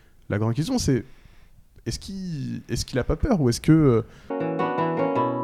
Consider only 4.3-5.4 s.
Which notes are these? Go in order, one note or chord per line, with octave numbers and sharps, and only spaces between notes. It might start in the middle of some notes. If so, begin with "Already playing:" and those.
Already playing: A#3 C#4 F#4
E3
B3 D4 F#4
E3 E4
A#3 C#4
B2 E4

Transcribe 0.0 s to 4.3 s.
la grande question, c'est est-ce qu'il est qu'il a pas peur ou est-ce que euh,